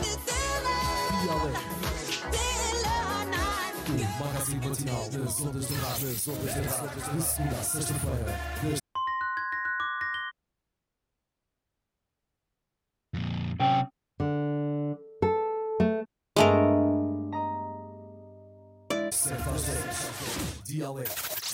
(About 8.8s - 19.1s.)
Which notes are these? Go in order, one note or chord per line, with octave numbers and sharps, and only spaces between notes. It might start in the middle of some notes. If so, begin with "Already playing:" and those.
C6
A#6
F#6
G#6
A#6
F#6
D6
A#6
G7
F2 A#2
F#2 C3 C#4 F#4 G5
D3
A4
A3
G2 G#3 A3 B3 D4 A#4
D#5 A#5
G#3 E4 D5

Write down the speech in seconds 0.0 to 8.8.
O magazine matinal das ondas de rádio, das ondas de rádio, de segunda a sexta-feira, das